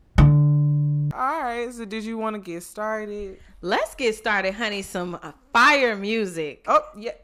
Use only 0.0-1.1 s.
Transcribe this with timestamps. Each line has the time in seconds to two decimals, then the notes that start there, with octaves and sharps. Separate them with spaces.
0.18 D3